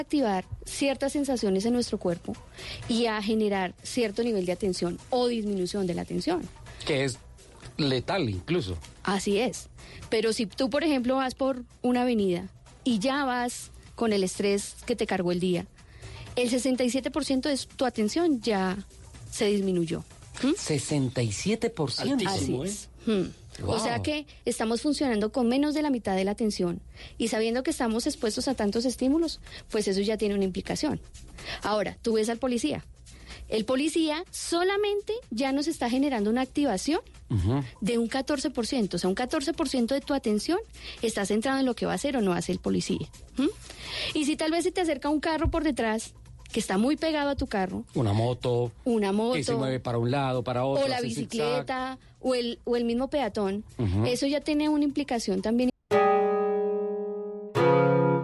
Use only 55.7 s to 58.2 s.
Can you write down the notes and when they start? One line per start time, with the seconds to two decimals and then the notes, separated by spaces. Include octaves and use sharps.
55.91 G3 G#3
57.55 C#3 F3 B3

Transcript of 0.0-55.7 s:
a activar ciertas sensaciones en nuestro cuerpo y a generar cierto nivel de atención o disminución de la atención. que es letal incluso. Así es. Pero si tú, por ejemplo, vas por una avenida y ya vas con el estrés que te cargó el día, el 67% de tu atención ya se disminuyó. 67%. Así ¿eh? es. Wow. O sea que estamos funcionando con menos de la mitad de la atención y sabiendo que estamos expuestos a tantos estímulos, pues eso ya tiene una implicación. Ahora, tú ves al policía. El policía solamente ya nos está generando una activación de un 14%. O sea, un 14% de tu atención está centrado en lo que va a hacer o no hace el policía. ¿Mm? Y si tal vez se te acerca un carro por detrás que está muy pegado a tu carro, Una moto. una moto, Que se mueve para un lado, para otro. o la bicicleta o el, o el mismo peatón, eso ya tiene una implicación también